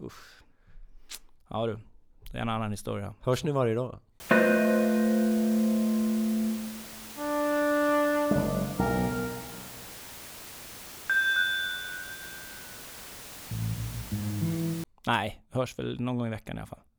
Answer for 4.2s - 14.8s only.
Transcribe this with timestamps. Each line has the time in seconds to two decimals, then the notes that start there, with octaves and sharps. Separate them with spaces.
4.31 A3 F4 B4 C5 D#5
7.18 D4
8.31 F#1 G#3
8.79 B1 A#4
11.10 G6
11.36 F#6
13.51 A1
13.77 A#1
14.12 G#2
14.41 E3